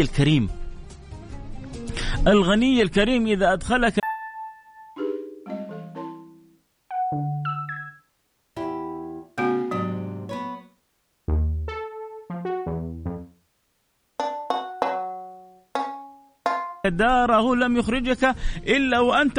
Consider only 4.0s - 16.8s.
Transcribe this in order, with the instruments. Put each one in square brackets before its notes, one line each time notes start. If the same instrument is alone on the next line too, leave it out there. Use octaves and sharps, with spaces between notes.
[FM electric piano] A5
[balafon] D4 D#4 F4 G4 G#4 B4
G3 G#3 C4 F4 D#5
E3 A4 F5
C4 E4 A#4 C#5 A5 C6
[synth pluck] F#5
D3
E6
G#6
[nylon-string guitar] E2 E4 G4
[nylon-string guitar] C#3 [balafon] A3 B3 F#4
[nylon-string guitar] G#2 C3 D4 [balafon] F#3
[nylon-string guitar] B3 B4 C#5
[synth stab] D#2
A4
F3
F#4
E2
F2
[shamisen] D4
F#4
F#3
C#4
F4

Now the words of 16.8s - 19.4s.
داره لم يخرجك إلا وأنت